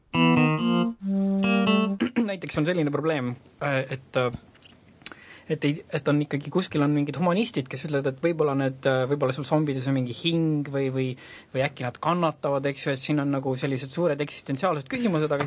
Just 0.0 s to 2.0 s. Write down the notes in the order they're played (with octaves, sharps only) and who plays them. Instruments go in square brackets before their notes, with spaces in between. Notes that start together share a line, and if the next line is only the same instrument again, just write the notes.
[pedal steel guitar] E3 [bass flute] B3
[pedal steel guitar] D#3
[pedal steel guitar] F3 [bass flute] A#3
[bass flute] G3
[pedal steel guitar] A#3
A3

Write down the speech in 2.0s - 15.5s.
näiteks on selline probleem, et äh, et ei, et on ikkagi, kuskil on mingid humanistid, kes ütlevad, et võib-olla need, võib-olla seal zombides on mingi hing või, või või äkki nad kannatavad, eks ju, et siin on nagu sellised suured eksistentsiaalsed küsimused, aga